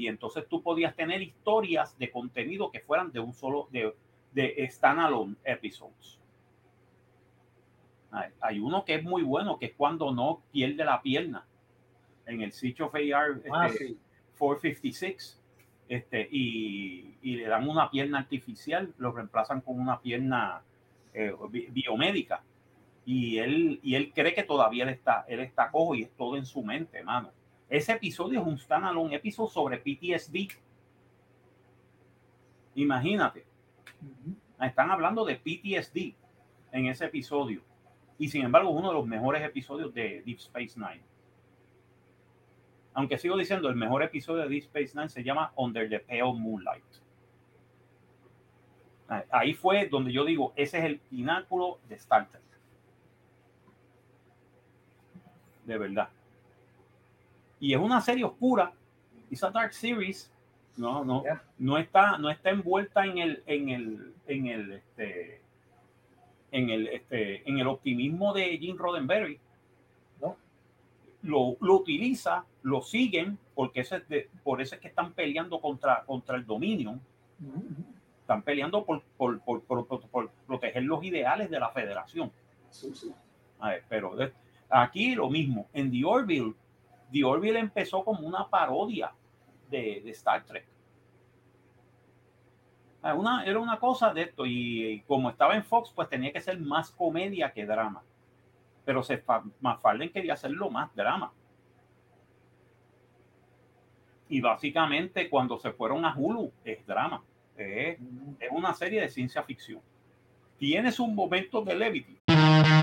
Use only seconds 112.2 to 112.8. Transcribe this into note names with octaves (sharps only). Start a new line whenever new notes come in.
E3
D#3
D#3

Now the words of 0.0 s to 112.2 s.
Y entonces tú podías tener historias de contenido que fueran de un solo, de, de standalone episodes. Hay, hay uno que es muy bueno, que es cuando no pierde la pierna en el Siege of AR Ah, este, sí. 456 este, y, y le dan una pierna artificial, lo reemplazan con una pierna eh, bi- biomédica. Y él, y él cree que todavía él está, él está cojo y es todo en su mente, mano. Ese episodio es un standalone episodio sobre PTSD. Imagínate, están hablando de PTSD en ese episodio. Y sin embargo, es uno de los mejores episodios de Deep Space Nine. Aunque sigo diciendo, el mejor episodio de Deep Space Nine se llama Under the Pale Moonlight. Ah, Ahí fue donde yo digo, ese es el pináculo de Star Trek. De verdad. Y es una serie oscura. Es a dark series. No, no, no está, no está envuelta en el, en el, en el, este, en el, este, en el optimismo de Jim Roddenberry. No. Lo, lo utiliza, lo siguen, porque ese es de- por eso es que están peleando contra, contra el dominio. Están peleando por, por, por, por- proteger los ideales de la federación. Sí, sí. A ver, pero aquí lo mismo. En The Orville, The Orville empezó como una parodia de, de Star Trek. Ah, Una, era una cosa de esto y como estaba en Fox, pues tenía que ser más comedia que drama. Pero se McFarlane quería hacerlo más drama. Y básicamente cuando se fueron a Hulu es drama. Es una serie de ciencia ficción. ¿Tienes un momento de levity?